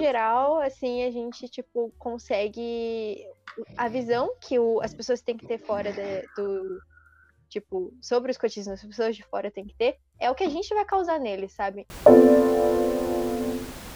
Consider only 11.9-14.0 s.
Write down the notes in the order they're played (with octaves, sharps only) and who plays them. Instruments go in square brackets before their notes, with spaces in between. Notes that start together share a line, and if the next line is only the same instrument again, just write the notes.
[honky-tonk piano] B3 C4 F4 A4 D5